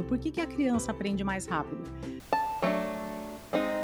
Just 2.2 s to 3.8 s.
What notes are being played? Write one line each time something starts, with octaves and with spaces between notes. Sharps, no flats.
A5
F#3 A3 D4
G#3 C4 D#4